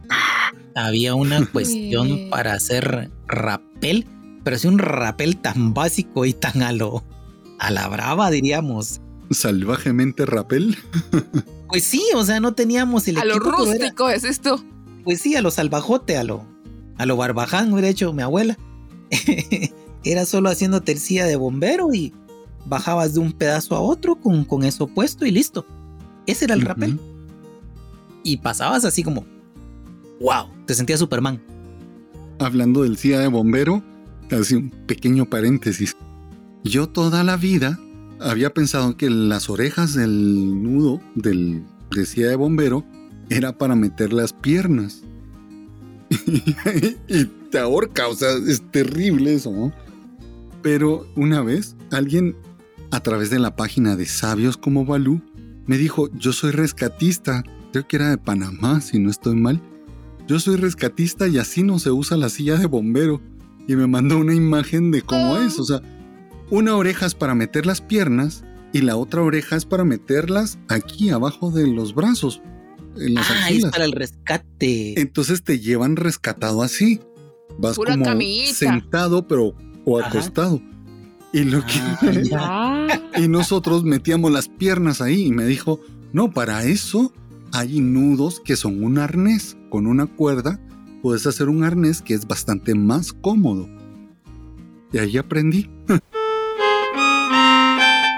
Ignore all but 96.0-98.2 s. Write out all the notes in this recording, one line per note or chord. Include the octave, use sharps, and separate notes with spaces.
A4
G#4 C5
C#4 D#6
C4 A#5
G5 A5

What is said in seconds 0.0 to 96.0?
había una cuestión para hacer rapel, pero es un rapel tan básico y tan a lo a la brava, diríamos. Salvajemente rapel. pues sí, o sea, no teníamos el A lo rústico es esto. Pues sí, a lo salvajote, a lo a lo barbaján, hubiera hecho mi abuela. era solo haciendo tercia de bombero y bajabas de un pedazo a otro con, con eso puesto y listo. Ese era el rapel. Y pasabas así como, wow, te sentías Superman. Hablando del CIA de bombero, así un pequeño paréntesis. Yo toda la vida había pensado que las orejas del nudo del de CIA de bombero era para meter las piernas. y te ahorca, o sea, es terrible eso, ¿no? Pero una vez alguien a través de la página de Sabios como Balú me dijo, yo soy rescatista, creo que era de Panamá, si no estoy mal. Yo soy rescatista y así no se usa la silla de bombero. Y me mandó una imagen de cómo es, o sea, una oreja es para meter las piernas y la otra oreja es para meterlas aquí abajo de los brazos. En las ah, es para el rescate. Entonces te llevan rescatado así. Vas como sentado, pero o acostado. Y lo que ah, y nosotros metíamos las piernas ahí y me dijo, "No, para eso hay nudos que son un arnés con una cuerda, puedes hacer un arnés que es bastante más cómodo." Y ahí aprendí.